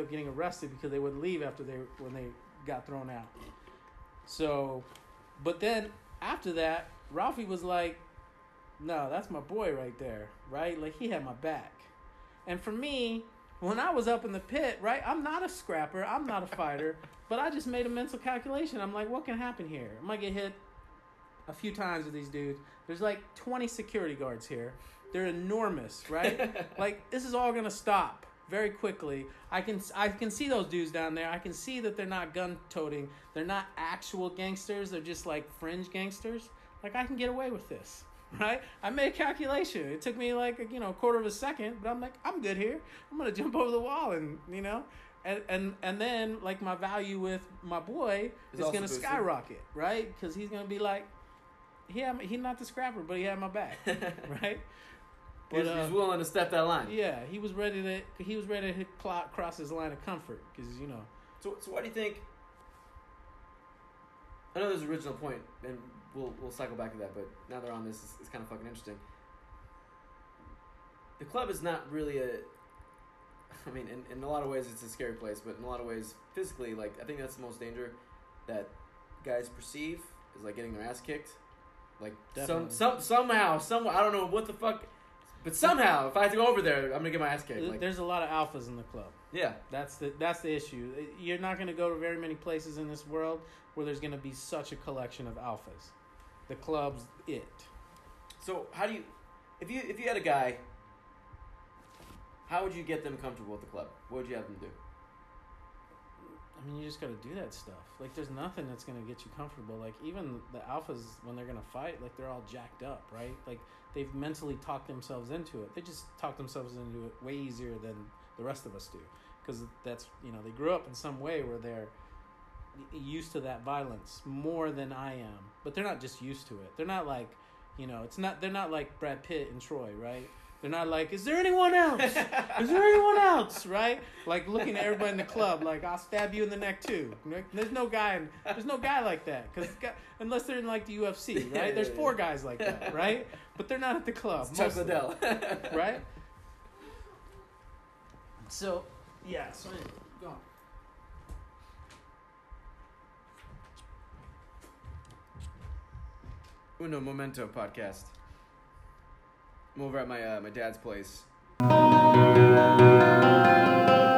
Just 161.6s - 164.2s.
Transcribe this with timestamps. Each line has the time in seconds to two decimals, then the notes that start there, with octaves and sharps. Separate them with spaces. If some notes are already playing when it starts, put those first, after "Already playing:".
Already playing: B2 B3
161.70 D#4
161.92 D#4
162.14 B2
162.35 B2
162.57 D#4
162.79 B2
163.00 F4
163.22 C4
163.44 F4
163.66 C4
163.88 C4